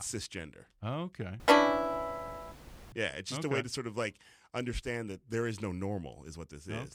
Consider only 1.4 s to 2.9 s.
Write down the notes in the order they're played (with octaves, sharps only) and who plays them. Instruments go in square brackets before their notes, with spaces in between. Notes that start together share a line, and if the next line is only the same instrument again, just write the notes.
[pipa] E3 C#4 D4 E4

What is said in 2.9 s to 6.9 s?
Yeah, it's just a way to sort of like understand that there is no normal is what this is.